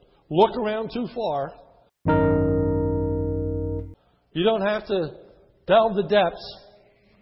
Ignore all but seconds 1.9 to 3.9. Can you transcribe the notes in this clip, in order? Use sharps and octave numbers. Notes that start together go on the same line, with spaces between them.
G#1 F#2 D#4 A#4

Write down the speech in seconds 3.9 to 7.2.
You don't have to delve the depths